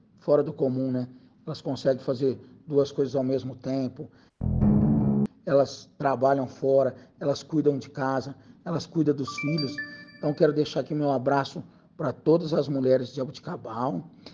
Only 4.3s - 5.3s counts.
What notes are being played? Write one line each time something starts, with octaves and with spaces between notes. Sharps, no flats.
E1
G1 C#2 G#2
A1 D2
C#2